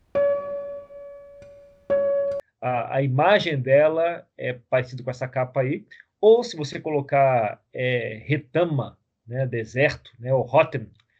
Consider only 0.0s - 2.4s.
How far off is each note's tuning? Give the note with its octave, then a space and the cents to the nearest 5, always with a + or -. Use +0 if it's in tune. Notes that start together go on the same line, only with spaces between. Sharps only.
C#5 +40
C#5 +20